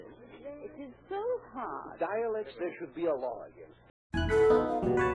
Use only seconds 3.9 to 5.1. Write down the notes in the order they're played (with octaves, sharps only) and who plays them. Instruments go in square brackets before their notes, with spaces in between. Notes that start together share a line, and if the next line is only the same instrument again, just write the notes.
[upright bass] E1 E2 [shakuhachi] E4 [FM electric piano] G#5 F#6
[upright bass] D#2 [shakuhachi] A4 [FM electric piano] B4 F#5 B5
[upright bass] F#3 [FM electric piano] B3 D#4 F4
[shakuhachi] F5
[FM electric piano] B2 G3 [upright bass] A#3 B3 [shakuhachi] F#4
[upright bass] C#2 [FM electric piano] B4 C#5 A5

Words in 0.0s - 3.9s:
It is so hard. Dialects there should be a law against.